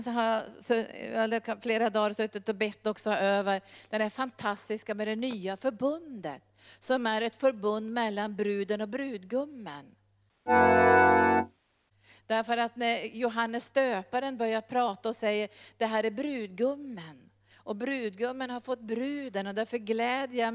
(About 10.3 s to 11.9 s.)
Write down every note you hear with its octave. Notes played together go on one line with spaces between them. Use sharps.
F#2 A#3 E4 B4 F#5 A5